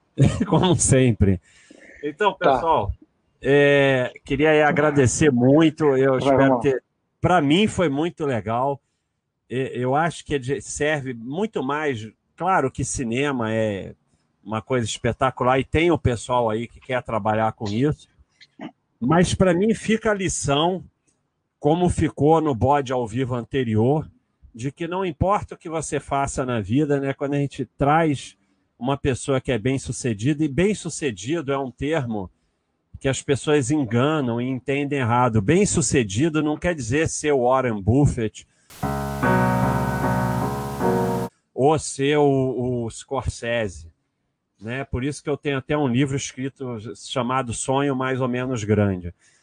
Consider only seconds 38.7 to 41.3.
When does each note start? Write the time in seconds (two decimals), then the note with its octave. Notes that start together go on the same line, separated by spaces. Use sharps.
38.83 C#2
39.23 B2 F#3
39.62 C#2
40.02 B2 F#3
40.41 C#2
40.80 B2 F#3 A#3